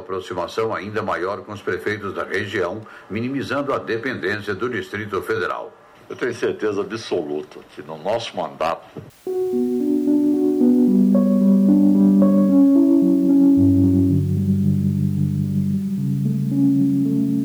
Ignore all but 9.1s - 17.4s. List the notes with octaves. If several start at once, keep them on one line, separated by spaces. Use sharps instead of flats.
F#4
B3
D4
D4
F#4
B3
G3
C#5
G3
D4
G3
C#5
C#4
E4
F#3
C#4
G2
F#3
D3
G3
D3
D3
D3
G3
F#3
C#3
A3
C#4
F#3
A3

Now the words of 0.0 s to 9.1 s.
aproximação ainda maior com os prefeitos da região, minimizando a dependência do Distrito Federal. Eu tenho certeza absoluta que no nosso mandato